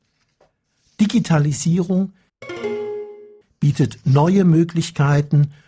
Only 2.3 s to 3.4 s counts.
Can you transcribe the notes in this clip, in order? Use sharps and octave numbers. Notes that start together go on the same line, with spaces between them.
C#5
F4
A#3
G#4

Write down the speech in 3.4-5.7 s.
bietet neue Möglichkeiten